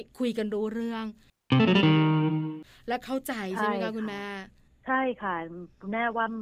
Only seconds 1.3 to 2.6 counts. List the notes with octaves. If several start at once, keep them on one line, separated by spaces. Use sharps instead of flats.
C3
A3
F#3
G3
D#3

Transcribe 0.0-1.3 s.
คุยกันรู้เรื่อง